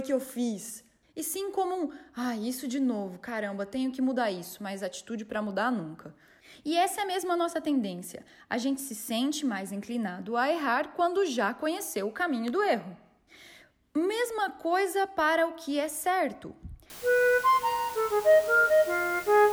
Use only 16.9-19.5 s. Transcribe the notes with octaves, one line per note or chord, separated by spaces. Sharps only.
B4
C6
A#5
A4
G#4
D#5
A#4
D#5
F4
G#4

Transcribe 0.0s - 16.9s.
que eu fiz? e sim como ah, isso de novo, caramba, tenho que mudar isso, mas atitude para mudar nunca. E essa é mesmo a nossa tendência. A gente se sente mais inclinado a errar quando já conheceu o caminho do erro. Mesma coisa para o que é certo.